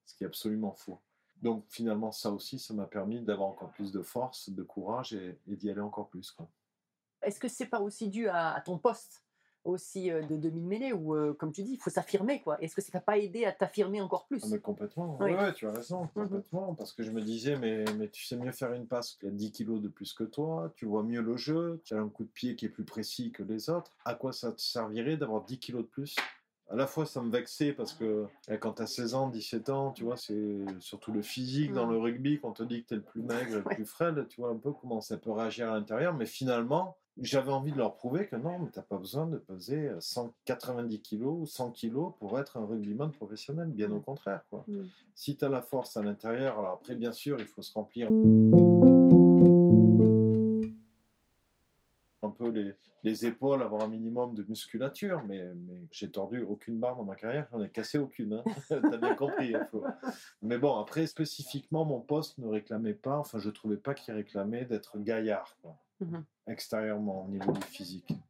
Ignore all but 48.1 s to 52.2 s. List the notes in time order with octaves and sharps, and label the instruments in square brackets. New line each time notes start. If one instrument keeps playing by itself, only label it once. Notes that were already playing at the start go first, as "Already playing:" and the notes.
Already playing: [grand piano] A3
A2
F3
C4
F3
F3
A2
A3